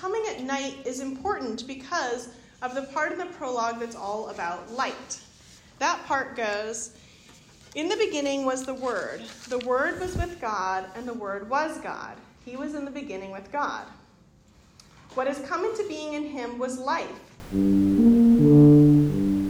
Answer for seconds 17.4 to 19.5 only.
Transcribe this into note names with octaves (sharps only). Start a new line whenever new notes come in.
G2
A#3
D3
G2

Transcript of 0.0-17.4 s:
coming at night is important because of the part of the prologue that's all about light. That part goes In the beginning was the Word. The Word was with God, and the Word was God. He was in the beginning with God. What has come into being in him was life,